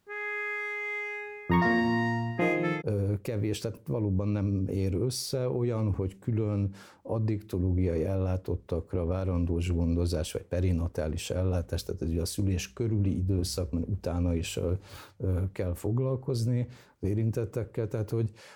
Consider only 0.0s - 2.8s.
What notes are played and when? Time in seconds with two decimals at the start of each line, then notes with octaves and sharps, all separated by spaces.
0.09 G#4
1.50 F2 A#5 C#6
1.62 A#2 F4 A#5
2.39 D#3 F3 G#4
2.63 A4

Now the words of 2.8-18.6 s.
kevés, tehát valóban nem ér össze olyan, hogy külön addiktológiai ellátottakra várandós gondozás, vagy perinatális ellátás, tehát ez ugye a szülés körüli időszak, mert utána is kell foglalkozni, érintettekkel, tehát hogy,